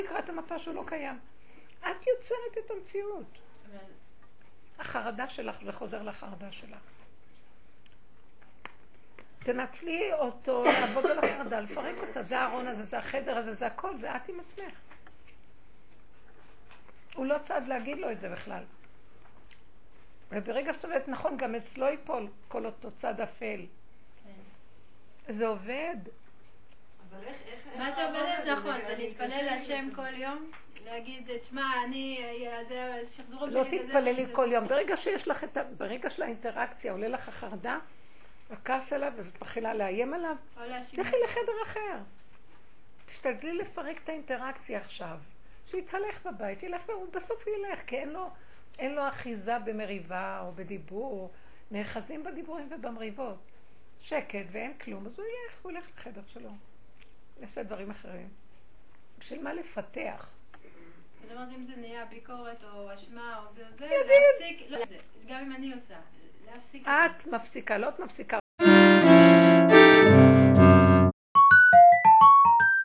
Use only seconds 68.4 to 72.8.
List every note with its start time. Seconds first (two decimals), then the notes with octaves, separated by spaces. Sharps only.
68.62 G3 D#4 F4
69.05 F3 C#4 E4
69.70 D#4 G4 A4
70.07 G2 C3
70.56 F#2
71.35 C#6
71.51 F#6
71.73 F5
71.92 B6
72.05 A5
72.21 C#6
72.45 A#5
72.60 G6